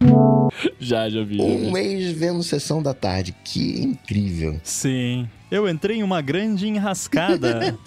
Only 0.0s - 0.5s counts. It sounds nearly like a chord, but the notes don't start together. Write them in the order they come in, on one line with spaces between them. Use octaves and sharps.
B3 C#3 A3